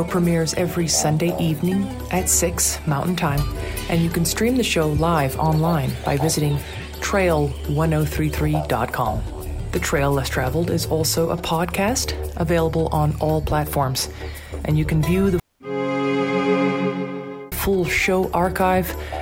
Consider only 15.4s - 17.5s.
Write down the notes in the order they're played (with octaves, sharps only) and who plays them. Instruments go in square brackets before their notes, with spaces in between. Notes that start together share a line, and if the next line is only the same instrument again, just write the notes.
[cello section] C#3 F#3 G#4 C5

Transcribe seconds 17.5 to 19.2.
full show archive,